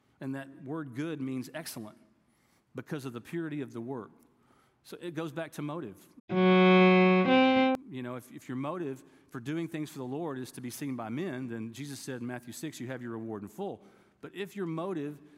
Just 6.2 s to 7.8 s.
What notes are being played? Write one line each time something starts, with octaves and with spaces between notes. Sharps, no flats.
F#3
C4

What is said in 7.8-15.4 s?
You know, if, if your motive for doing things for the Lord is to be seen by men, then Jesus said in Matthew 6, you have your reward in full. But if your motive